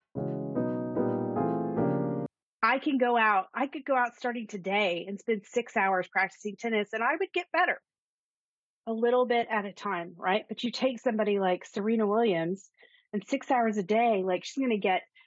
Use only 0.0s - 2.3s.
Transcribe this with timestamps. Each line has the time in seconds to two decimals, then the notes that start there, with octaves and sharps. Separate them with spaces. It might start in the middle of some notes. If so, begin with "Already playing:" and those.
0.15 C#3 E3 G#3 C#4 F#4
0.55 B2 F#3 B3 D#4
0.95 A#2 G3 B3 D#4
1.36 E3 A3 C4 F4 G#4
1.76 C#3 F3 A#3 D4 G4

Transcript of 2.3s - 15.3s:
I can go out, I could go out starting today and spend six hours practicing tennis and I would get better a little bit at a time, right? But you take somebody like Serena Williams and six hours a day, like she's going to get